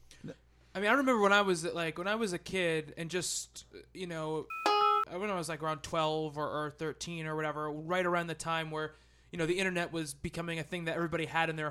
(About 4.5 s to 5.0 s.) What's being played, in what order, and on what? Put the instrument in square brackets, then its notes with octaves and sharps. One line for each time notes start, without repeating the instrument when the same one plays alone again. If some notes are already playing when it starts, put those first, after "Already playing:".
Already playing: [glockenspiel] E6 D#7
[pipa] G#4
[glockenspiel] E6